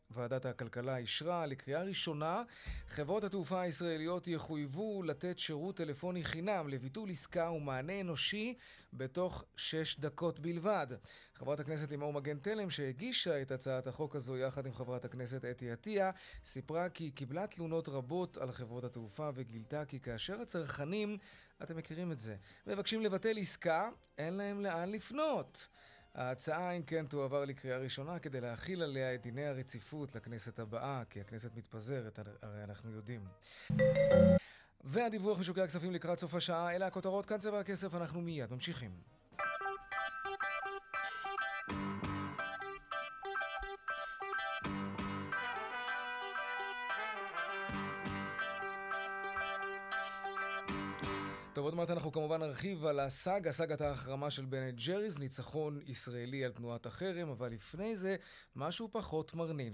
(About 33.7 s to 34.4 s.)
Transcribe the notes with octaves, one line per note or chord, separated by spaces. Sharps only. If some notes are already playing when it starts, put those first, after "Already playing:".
Already playing: C3 D#3 G#3
C5
C#5
F#2 F3 G#3 C5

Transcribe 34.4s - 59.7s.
והדיווח משוקי הכספים לקראת סוף השעה, אלה הכותרות, כאן צבע הכסף, אנחנו מיד ממשיכים. טוב, עוד מעט אנחנו כמובן נרחיב על הסאגה, סאגת ההחרמה של בנט ג'ריז, ניצחון ישראלי על תנועת החרם, אבל לפני זה, משהו פחות מרנין.